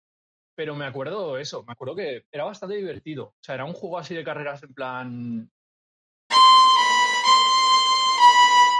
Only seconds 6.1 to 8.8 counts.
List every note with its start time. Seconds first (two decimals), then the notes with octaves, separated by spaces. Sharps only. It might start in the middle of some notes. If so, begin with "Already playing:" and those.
6.31 C6
6.78 B5
7.25 C6
8.20 B5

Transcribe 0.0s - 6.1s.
Pero me acuerdo eso, me acuerdo que era bastante divertido. O sea, era un juego así de carreras en plan.